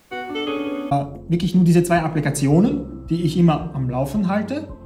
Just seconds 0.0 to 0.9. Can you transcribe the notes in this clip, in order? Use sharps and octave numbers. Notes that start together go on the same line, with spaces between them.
B3 F#4
D4
A4
C#4 G#4
B3